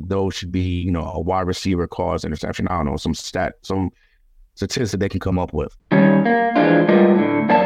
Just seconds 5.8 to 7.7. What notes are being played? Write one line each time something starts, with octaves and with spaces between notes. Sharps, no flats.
D#3 G3 C#4
A#3
E3 F3 G#3 D4 F4
G3 G#3 F4 A#4 B4 D#5
A2 D3
F#2 A#3 D5 A5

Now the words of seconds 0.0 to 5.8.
Those should be you know a wide receiver cause interception. I don't know some stat some statistic they can come up with.